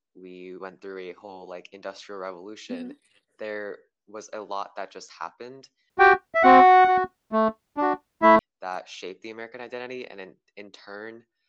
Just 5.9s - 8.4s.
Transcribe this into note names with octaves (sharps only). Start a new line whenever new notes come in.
F#4 G4 G5
E5
C4 F#4 F#5
F#4
A3
D4 F#4
A3 E4 E5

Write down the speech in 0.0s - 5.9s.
we went through a whole like industrial revolution. Mm-hmm. There was a lot that just happened